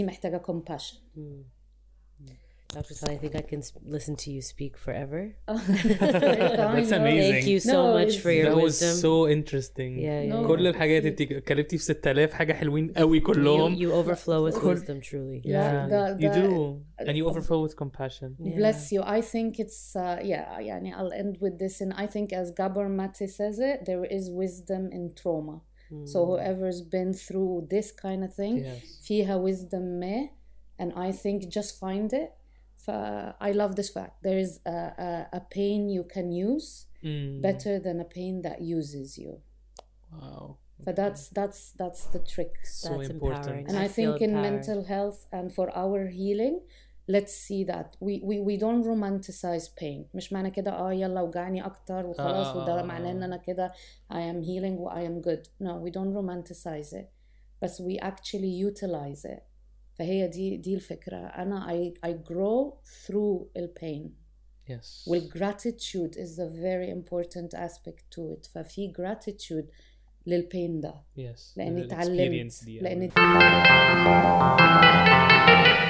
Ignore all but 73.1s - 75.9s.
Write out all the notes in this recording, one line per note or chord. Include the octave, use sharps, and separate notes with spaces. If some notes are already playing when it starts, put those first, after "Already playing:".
F3 A4
F2
C5
F2
C5
C3
F3
F2
F2
C3
E3 C5
F2
B4
F2
A4
C3
E3 A4
F2 A#4
B4